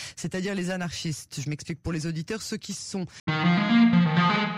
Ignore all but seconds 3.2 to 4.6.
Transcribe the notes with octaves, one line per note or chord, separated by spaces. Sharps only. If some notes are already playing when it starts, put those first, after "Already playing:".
D#3
F3
G#3
A#3
F3
D#3
F3
G#3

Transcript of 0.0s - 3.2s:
c'est-à-dire les anarchistes Je m'explique pour les auditeurs, ceux qui sont